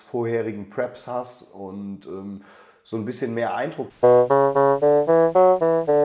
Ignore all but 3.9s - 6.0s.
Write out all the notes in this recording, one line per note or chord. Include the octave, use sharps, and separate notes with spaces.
B2
C#3
C#3
D3
E3
F#3
E3
D3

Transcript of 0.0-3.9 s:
vorherigen Preps hast und ähm, so ein bisschen mehr Eindruck